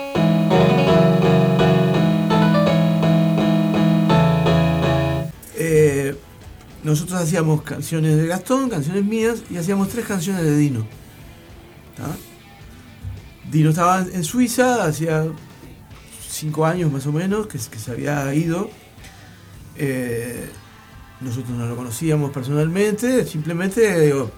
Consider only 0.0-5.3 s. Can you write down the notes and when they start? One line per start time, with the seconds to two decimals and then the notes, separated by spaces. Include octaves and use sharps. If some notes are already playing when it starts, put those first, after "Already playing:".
Already playing: C#4
0.15 G#2 E3
0.51 F#2 C#3 E3 F#3
0.60 G#3
0.69 B3
0.78 C#4
0.87 F#2 C#3 E3 E4
1.22 F#2 C#3 E3
1.59 F#2 C#3 E3 F#4
1.94 G#2 E3
2.30 G#2 E3 A4
2.42 B4
2.54 D5
2.66 G#2 E3 C#5
3.03 G#2 E3
3.38 G#2 E3
3.74 G#2 E3
4.10 E2 C#3 E3 A4
4.46 E2 C#3 E3 G#4
4.82 E2 C#3 E3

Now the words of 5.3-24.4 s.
eh, nosotros hacíamos canciones de Gastón, canciones mías, y hacíamos tres canciones de Dino. Dino estaba en Suiza, hacía cinco años más o menos que, se había ido. Eh, nosotros no lo conocíamos personalmente, simplemente